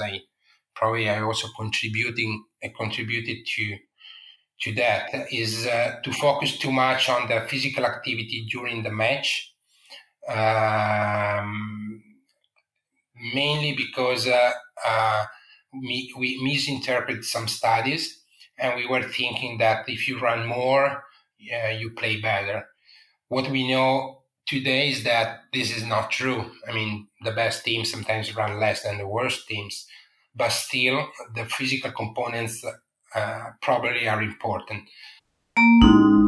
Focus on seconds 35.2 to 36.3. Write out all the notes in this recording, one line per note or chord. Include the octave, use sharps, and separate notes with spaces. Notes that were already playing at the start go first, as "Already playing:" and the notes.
A#3 A#5
A1 G#3 D#4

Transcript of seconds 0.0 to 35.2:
I probably I also contributing I contributed to to that is uh, to focus too much on the physical activity during the match. Um, mainly because uh, uh, we, we misinterpreted some studies and we were thinking that if you run more, you play better. What we know today is that this is not true. I mean, the best teams sometimes run less than the worst teams, but still the physical components uh, probably are important.